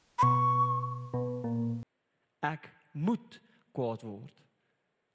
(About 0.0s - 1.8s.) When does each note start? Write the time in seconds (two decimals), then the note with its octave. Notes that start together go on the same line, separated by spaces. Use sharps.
0.19 B5
0.23 B2 C#6
1.14 B2
1.44 A#2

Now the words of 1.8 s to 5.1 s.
Ek moet kwaad word.